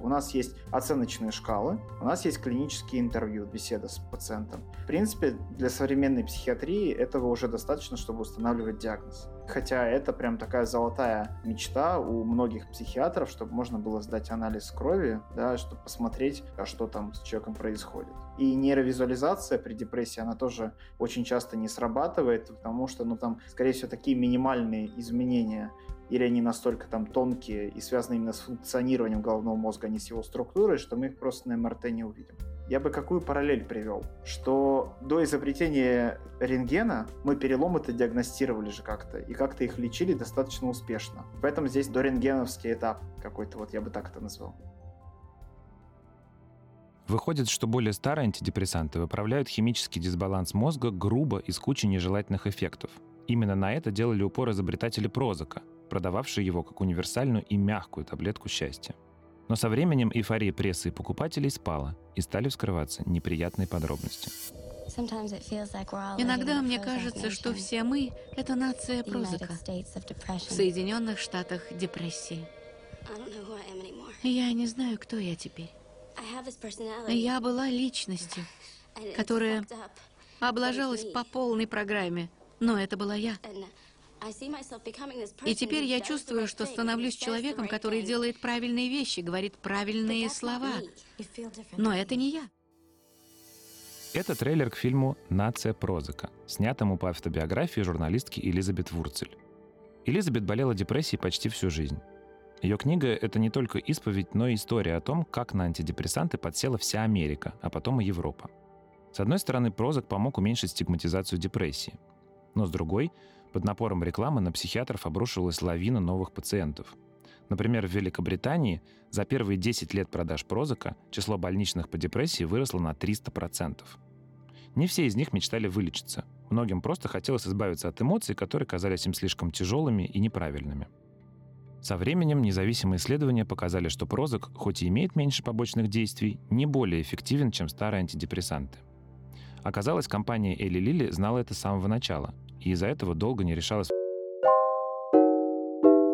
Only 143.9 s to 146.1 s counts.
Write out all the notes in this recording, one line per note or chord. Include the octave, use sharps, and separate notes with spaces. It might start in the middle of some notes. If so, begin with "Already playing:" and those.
Already playing: F#4 A#4 C#5
C5 D#5 G5 C6
D#4 F#4 A#4 C#5 F#5
D#4 G4 B4 E5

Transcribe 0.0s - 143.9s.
У нас есть оценочные шкалы, у нас есть клинические интервью, беседа с пациентом. В принципе, для современной психиатрии этого уже достаточно, чтобы устанавливать диагноз. Хотя это прям такая золотая мечта у многих психиатров, чтобы можно было сдать анализ крови, да, чтобы посмотреть, а что там с человеком происходит. И нейровизуализация при депрессии, она тоже очень часто не срабатывает, потому что, ну, там, скорее всего, такие минимальные изменения или они настолько там тонкие и связаны именно с функционированием головного мозга, а не с его структурой, что мы их просто на МРТ не увидим. Я бы какую параллель привел? Что до изобретения рентгена мы переломы-то диагностировали же как-то, и как-то их лечили достаточно успешно. Поэтому здесь дорентгеновский этап какой-то, вот я бы так это назвал. Выходит, что более старые антидепрессанты выправляют химический дисбаланс мозга грубо и с кучей нежелательных эффектов. Именно на это делали упор изобретатели Прозака, продававшие его как универсальную и мягкую таблетку счастья. Но со временем эйфория прессы и покупателей спала, и стали вскрываться неприятные подробности. Иногда мне кажется, что все мы— это нация Прозака. В Соединенных Штатах депрессии. Я не знаю, кто я теперь. Я была личностью, которая облажалась по полной программе, но это была я. И теперь я чувствую, что становлюсь человеком, который делает правильные вещи, говорит правильные слова. Но это не я. Это трейлер к фильму «Нация Прозака», снятому по автобиографии журналистки Элизабет Вурцель. Элизабет болела депрессией почти всю жизнь. Ее книга— это не только исповедь, но и история о том, как на антидепрессанты подсела вся Америка, а потом и Европа. С одной стороны, Прозак помог уменьшить стигматизацию депрессии. Но с другой, под напором рекламы на психиатров обрушивалась лавина новых пациентов. Например, в Великобритании за первые 10 лет продаж Прозака число больничных по депрессии выросло на 300%. Не все из них мечтали вылечиться. Многим просто хотелось избавиться от эмоций, которые казались им слишком тяжелыми и неправильными. Со временем независимые исследования показали, что Прозак, хоть и имеет меньше побочных действий, не более эффективен, чем старые антидепрессанты. Оказалось, компания Эли Лили знала это с самого начала и из-за этого долго не решалась